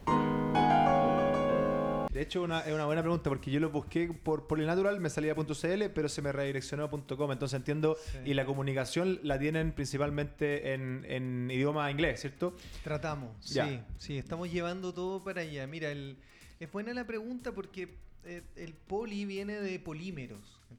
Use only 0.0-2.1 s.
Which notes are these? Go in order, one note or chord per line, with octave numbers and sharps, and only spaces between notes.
D#3 G#3 B3 A#5 C6
D#3 G#3 B3 F#5 G#5
F5 G5
C#5
D#3 G#3 B3
C#5
C#5
D#3 G#3 B3 C5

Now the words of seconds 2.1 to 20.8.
De hecho, una, es una buena pregunta porque yo lo busqué por Polinatural, me salía .cl, pero se me redireccionó a .com. Entonces entiendo, Sí. y la comunicación la tienen principalmente en, en idioma inglés, ¿cierto? Tratamos, sí, sí, estamos llevando todo para allá. Mira, el, es buena la pregunta porque eh, el poli viene de polímeros,